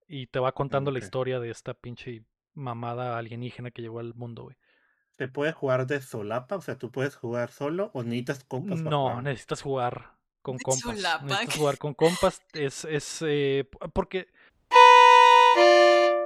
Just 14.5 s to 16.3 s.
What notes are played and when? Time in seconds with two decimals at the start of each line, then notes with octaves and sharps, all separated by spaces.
14.72 B4 A#5
15.56 F4 D5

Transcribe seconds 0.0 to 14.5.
Y te va contando la historia de esta pinche mamada alienígena que llegó al mundo, güey. ¿Se puede jugar de solapa? O sea, ¿tú puedes jugar solo o necesitas compas? No, necesitas jugar con De compas. solapa. Necesitas jugar con compas. Es, es eh, porque,